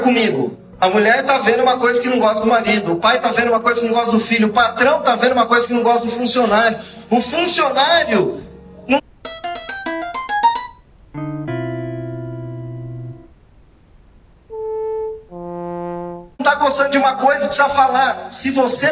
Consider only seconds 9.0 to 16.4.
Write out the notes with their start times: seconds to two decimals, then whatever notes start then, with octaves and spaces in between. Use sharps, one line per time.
9.25 E5
9.44 F4
9.55 E5
9.69 G5
9.86 E4
10.02 F5
10.14 C6
10.29 G#5
10.43 A#5
10.55 B5
11.14 D3 D#4
11.48 B2 C4 E4 F4
14.51 A4
15.31 F3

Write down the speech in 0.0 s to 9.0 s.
comigo. A mulher está vendo uma coisa que não gosta do marido. O pai está vendo uma coisa que não gosta do filho. O patrão está vendo uma coisa que não gosta do funcionário. O funcionário não